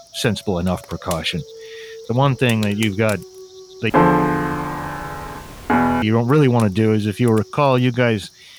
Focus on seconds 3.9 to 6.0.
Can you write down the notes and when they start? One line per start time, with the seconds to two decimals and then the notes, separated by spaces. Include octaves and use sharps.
3.94 E2 D3 F3 C5
5.70 E2 B2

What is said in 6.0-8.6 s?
you don't really want to do is if you recall, you guys